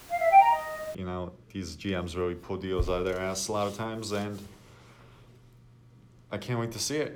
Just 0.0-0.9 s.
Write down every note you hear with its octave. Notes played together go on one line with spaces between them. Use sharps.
F5
E5
G5
A#5
D#5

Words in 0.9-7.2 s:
You know, these GMs really pull deals out of their ass a lot of times, and I can't wait to see it.